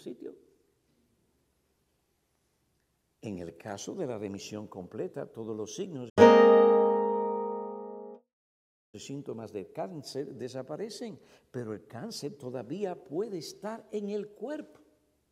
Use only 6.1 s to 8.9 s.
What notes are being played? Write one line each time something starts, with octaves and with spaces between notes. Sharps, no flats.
G#3 A#3 C4 A#4 D#5